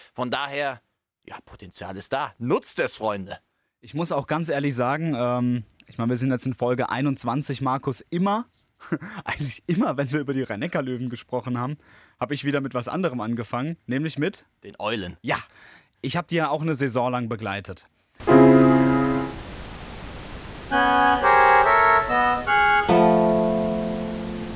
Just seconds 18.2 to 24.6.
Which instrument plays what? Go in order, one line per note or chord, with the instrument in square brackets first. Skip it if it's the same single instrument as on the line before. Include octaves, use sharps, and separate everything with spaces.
[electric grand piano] C#3 C4 E4 F4 G#4
[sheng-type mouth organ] B3 C#4 G#5 F#6 G6
G4 G#4 A#4 C5 C#5
A4 A#4 C#5 E5
B3 D#5 E6
G#4 C#6 F6 F#6
[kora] F3 A3 B3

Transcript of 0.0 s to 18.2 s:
Von daher, ja, Potenzial ist da. Nutzt es, Freunde. Ich muss auch ganz ehrlich sagen, ähm, ich meine, wir sind jetzt in Folge 21, Markus, immer, eigentlich immer, wenn wir über die rhein löwen gesprochen haben, habe ich wieder mit was anderem angefangen, nämlich mit den Eulen. Ja, ich habe die ja auch eine Saison lang begleitet,